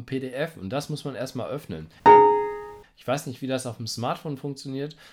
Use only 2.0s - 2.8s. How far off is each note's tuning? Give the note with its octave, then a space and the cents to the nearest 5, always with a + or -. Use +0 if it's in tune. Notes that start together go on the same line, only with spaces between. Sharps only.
G#4 +0 A#5 -15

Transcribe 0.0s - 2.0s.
PDF und das muss man erstmal öffnen.